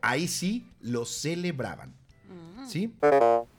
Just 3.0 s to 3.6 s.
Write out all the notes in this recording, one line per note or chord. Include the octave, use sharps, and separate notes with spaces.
D3
C#3
A#2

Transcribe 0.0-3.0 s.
Ahí sí lo celebraban. ¿sí?